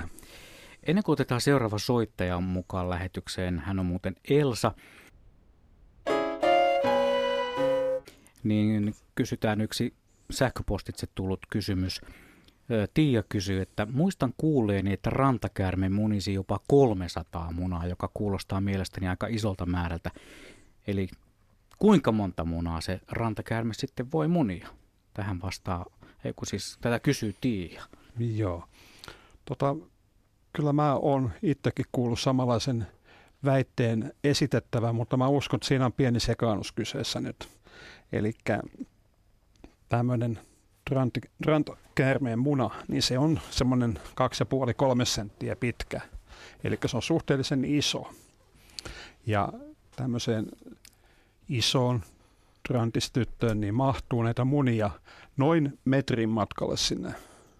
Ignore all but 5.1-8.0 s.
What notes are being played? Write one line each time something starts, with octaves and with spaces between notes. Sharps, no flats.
C#4 D4 E4 G#4
D#4 F4 C#5 D5 F5
B1 B4 G#5 B5
C#3 C5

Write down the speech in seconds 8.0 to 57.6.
niin kysytään yksi sähköpostitse tullut kysymys. Tiia kysyy, että muistan kuulleeni, että rantakäärme munisi jopa 300 munaa, joka kuulostaa mielestäni aika isolta määrältä. Eli kuinka monta munaa se rantakäärme sitten voi munia? Tähän vastaa, ei kun siis tätä kysyy Tiia. Joo. Tota, kyllä mä oon itsekin kuullut samanlaisen väitteen esitettävän, mutta mä uskon, että siinä on pieni sekaannus kyseessä nyt. Eli tämmöinen rantakäärmeen muna, niin se on semmoinen 2,5-3 senttiä pitkä. Eli se on suhteellisen iso. Ja tämmöiseen isoon trantistyttöön, niin mahtuu näitä munia noin metrin matkalle sinne